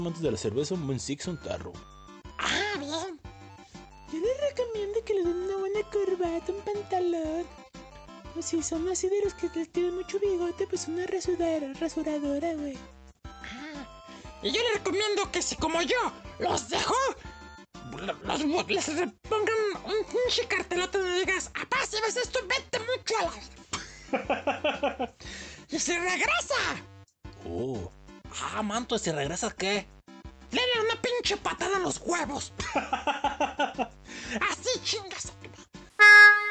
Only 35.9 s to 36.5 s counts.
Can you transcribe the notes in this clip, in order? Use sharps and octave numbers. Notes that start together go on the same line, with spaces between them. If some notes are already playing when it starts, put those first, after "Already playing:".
G#4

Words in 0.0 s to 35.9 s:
amantes de la cerveza, un buen six, un tarro. Ah, bien. Yo les recomiendo que le den una buena corbata, un pantalón. O si son así de los que les tienen mucho bigote, pues una rasuradora, rasuradora, güey. Y yo le recomiendo que si como yo los dejo, los, los- les pongan un pinche cartelote donde digas, apá, si ves esto, vete mucho a la... y si regresa, Oh. Ah, manto, ¿y si regresas qué? Dele una pinche patada en los huevos. Así chingas.